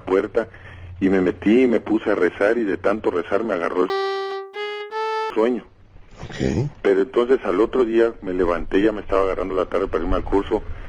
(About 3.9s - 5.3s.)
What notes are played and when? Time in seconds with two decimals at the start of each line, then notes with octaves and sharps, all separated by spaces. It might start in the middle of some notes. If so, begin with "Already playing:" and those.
Already playing: G4
4.55 G#4
4.92 A4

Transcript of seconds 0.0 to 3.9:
puerta, y me metí y me puse a rezar, y de tanto rezar me agarró el